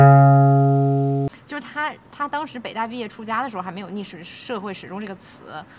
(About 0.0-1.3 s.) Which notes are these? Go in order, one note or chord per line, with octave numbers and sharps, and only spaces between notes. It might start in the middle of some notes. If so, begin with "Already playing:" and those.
Already playing: C#3